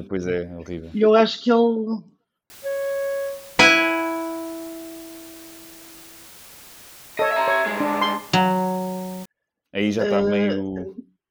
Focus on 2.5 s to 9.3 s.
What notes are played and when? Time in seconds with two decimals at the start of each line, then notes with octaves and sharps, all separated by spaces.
2.64 C#5
3.59 E4 F#5 G#5
7.19 A4 C#5 D#5
7.32 E5 A#5
7.48 C#5
7.66 G2 G#3
7.80 D4
8.01 C6
8.33 F#3